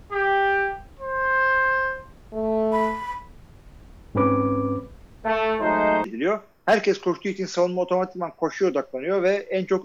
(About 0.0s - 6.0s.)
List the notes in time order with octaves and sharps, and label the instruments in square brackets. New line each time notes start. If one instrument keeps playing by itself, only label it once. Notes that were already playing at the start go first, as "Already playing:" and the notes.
[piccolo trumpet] G4
C5
[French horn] A3
[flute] B5
[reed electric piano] G#2 C4 C#4 B4 D6
[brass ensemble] A3
F#3 G#3 A3 D#4 C5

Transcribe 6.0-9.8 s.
ediliyor? Herkes koştuğu için savunma otomatikman koşuya odaklanıyor ve en çok